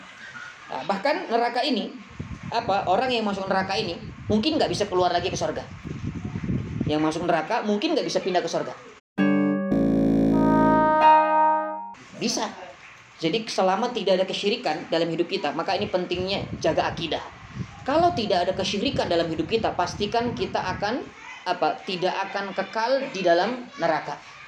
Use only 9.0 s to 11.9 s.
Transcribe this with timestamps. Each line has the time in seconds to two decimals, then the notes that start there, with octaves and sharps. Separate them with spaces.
9.18 D3 G3 C#5
9.71 A1
10.35 D#4
11.01 F5 G#5 A#5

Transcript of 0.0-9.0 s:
Nah, bahkan neraka ini apa? Orang yang masuk neraka ini mungkin nggak bisa keluar lagi ke surga. Yang masuk neraka mungkin nggak bisa pindah ke surga.